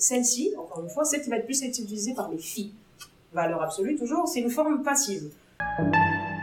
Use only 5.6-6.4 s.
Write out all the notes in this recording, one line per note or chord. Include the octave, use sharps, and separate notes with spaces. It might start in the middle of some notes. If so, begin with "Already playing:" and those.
Already playing: A1 D5 G#5
G2 E3
A5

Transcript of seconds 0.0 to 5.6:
Celle-ci, encore une fois, celle qui va être plus utilisée par les filles valeur absolue toujours, c'est une forme passive.